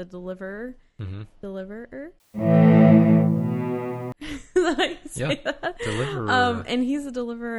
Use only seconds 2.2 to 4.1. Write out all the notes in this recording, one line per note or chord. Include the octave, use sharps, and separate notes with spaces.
A2 E3
B2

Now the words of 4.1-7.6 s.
Is that how you say Yeah. that? Deliverer. Um, and he's a deliverer